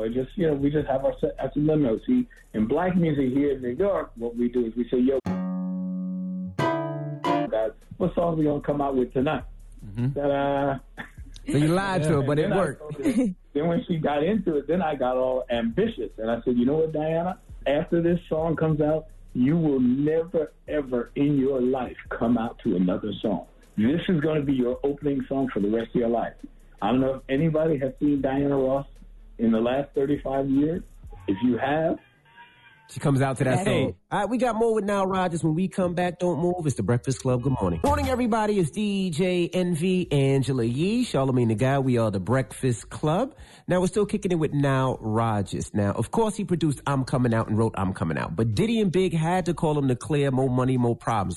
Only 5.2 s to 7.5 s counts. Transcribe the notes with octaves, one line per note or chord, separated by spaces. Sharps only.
F#2
D3 D#4 E4 B5
D#3 E3 D4 F4 B5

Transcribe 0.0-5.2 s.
I just, you know, we just have our set. I said, no. See, in black music here in New York, what we do is we say, yo,